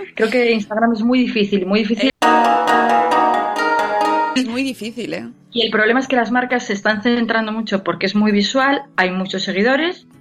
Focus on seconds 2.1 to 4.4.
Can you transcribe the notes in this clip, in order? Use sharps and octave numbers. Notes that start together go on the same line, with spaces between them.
A#3 D#4 F#4
E3
A#3 D#4 F#4
E3
A#3 D#4 F#4
G#3
D#4 A#4
G#3
D#4 A#4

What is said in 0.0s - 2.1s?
Creo que Instagram es muy difícil, muy difícil.